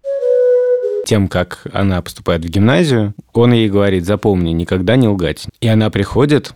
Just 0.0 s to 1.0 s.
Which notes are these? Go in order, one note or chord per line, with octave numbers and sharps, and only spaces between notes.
C#5
B4
G#4